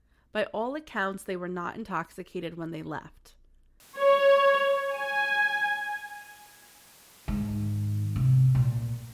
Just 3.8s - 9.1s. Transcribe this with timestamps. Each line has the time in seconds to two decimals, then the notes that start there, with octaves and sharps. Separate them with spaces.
3.99 C#5
4.93 G#5
7.28 G#2 D#3
8.16 C3
8.55 A#2